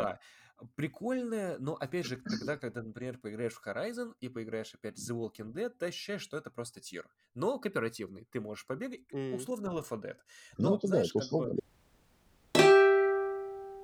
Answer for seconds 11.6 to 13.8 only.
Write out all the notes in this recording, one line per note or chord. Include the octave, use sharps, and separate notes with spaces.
G4 E5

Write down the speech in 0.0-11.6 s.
Да, прикольная, но опять же, тогда, когда, например, поиграешь в Horizon и поиграешь опять в The Walking Dead, ты ощущаешь, что это просто тир. Но кооперативный. Ты можешь побегать, условно Left 4 Dead. Но, ну, это знаешь, да, это условно бы...